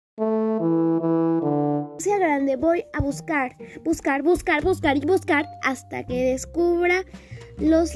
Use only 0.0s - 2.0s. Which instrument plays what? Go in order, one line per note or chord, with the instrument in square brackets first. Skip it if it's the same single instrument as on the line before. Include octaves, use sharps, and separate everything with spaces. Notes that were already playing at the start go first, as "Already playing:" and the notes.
[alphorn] A3
E3
E3
D3